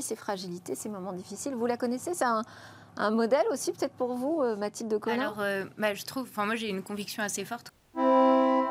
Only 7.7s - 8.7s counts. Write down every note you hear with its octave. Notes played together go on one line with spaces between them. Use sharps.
C4 E4